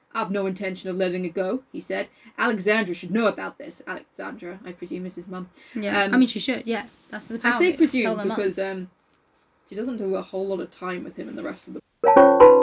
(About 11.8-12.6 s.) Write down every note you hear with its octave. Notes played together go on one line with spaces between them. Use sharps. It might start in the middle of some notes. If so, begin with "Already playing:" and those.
A#4 C#5 F5 A5
C#4 F4 C5 C#5 C#6
D#4 B4 A5 B5 C6